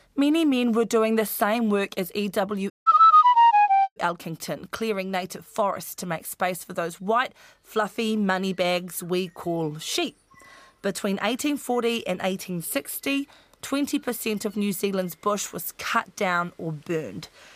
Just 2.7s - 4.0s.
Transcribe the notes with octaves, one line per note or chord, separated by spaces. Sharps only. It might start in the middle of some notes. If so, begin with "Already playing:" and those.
E6
D#6
E6
D#6
B5
A#5
G#5
G5